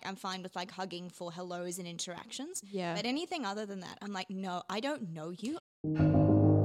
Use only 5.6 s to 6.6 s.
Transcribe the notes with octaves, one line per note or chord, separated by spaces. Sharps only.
D#3
G#1
G#1
G#2
D#3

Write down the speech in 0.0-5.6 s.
I'm fine with like hugging for hellos and interactions. Yeah. But anything other than that, I'm like, no, I don't know you.